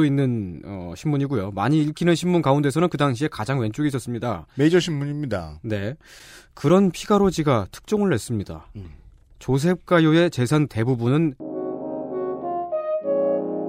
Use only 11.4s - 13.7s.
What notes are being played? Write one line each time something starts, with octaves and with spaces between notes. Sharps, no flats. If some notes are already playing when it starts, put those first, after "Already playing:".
Already playing: D#2 C#3 F#3 C4 D#4
F#4
D#4
F#4
F4
D#5
A#2 F3 G#3 C4 D#4 C#5